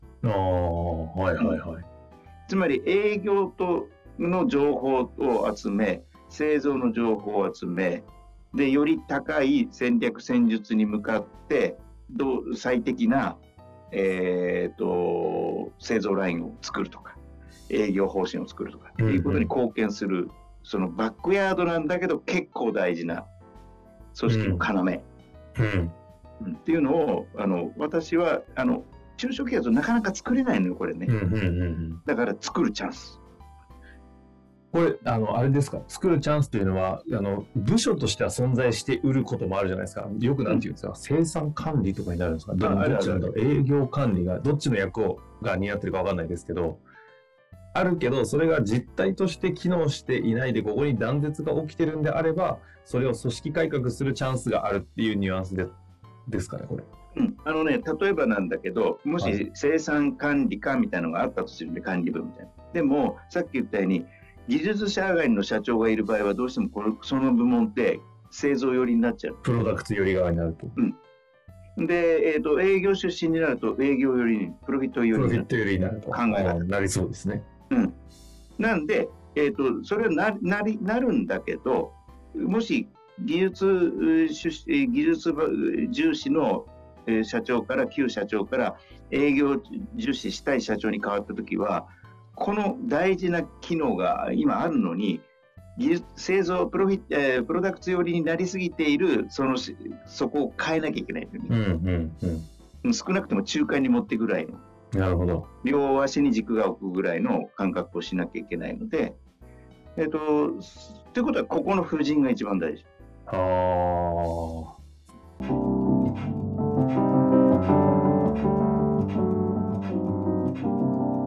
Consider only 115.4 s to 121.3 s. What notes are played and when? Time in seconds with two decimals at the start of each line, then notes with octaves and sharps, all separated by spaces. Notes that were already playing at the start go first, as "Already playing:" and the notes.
Already playing: C2
115.48 C3 G3 A#3 D4
115.67 C2
115.86 C3 G3 A#3 D4
116.03 G2
116.22 D3 A3
116.40 G2
116.58 D3 A3
116.77 C3
116.95 G3 C4 D#4
117.13 C3
117.32 G3 C4 D#4
117.51 F#2
117.68 D3 G3 D4
117.87 F#2
118.05 D3 G3 D4
118.24 D2
118.42 D3 G3
118.60 D2
118.78 D3 G3
118.97 G2
119.15 F#3 A3
119.34 G2
119.52 F#3 A3
119.70 G2
119.89 F#3 C4 D#4
120.07 G2
120.26 F#3 C4 D#4
120.43 C3
120.62 G3 A#3 D4
120.80 C3
120.99 G3 A#3 D4